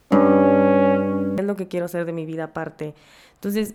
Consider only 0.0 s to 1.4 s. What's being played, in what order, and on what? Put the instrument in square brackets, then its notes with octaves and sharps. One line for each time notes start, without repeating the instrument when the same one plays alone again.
[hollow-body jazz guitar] G2 [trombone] C#4